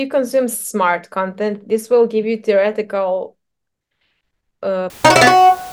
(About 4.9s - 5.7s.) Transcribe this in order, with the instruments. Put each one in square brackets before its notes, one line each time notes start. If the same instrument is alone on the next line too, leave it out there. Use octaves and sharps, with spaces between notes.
[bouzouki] D#4
F#4
E4
B3
F#4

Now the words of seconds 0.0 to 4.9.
you consume smart content, this will give you theoretical uh,